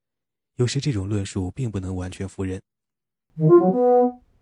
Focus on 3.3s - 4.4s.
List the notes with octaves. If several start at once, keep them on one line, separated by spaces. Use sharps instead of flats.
D#3
F4
F#3
B3